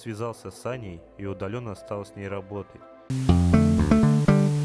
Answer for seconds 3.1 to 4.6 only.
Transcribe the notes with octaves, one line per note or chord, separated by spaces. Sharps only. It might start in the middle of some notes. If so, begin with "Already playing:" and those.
Already playing: C3
F2
D3 A3
D2
A3
D3
D3 G3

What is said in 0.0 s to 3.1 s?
связался с Аней и удаленно стал с ней работать,